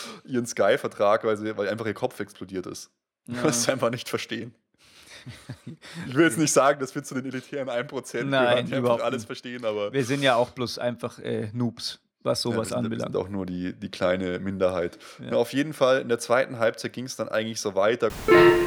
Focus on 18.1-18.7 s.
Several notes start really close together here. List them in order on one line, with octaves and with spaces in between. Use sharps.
A4 F4 D#5 A#5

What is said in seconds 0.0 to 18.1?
ihren Sky-Vertrag, weil, weil einfach ihr Kopf explodiert ist. Ja. Das ist einfach nicht verstehen. Ich will jetzt nicht sagen, dass wir zu den elitären 1% Nein, gehören, die einfach alles verstehen, aber. Wir sind ja auch bloß einfach äh, Noobs, was sowas ja, wir sind, anbelangt. Wir sind auch nur die, die kleine Minderheit. Ja. Na, auf jeden Fall, in der zweiten Halbzeit ging es dann eigentlich so weiter.